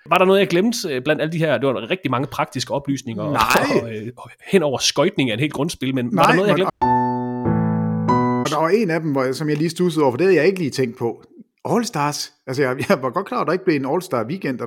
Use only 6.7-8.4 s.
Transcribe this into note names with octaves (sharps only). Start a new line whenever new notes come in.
B2 A5
A2 E3
B2 B5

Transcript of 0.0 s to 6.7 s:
Var der noget, jeg glemte øh, blandt alle de her, det var rigtig mange praktiske oplysninger Nej. Og, øh, hen over skøjtning af et helt grundspil, men Nej, var der noget, jeg glemte?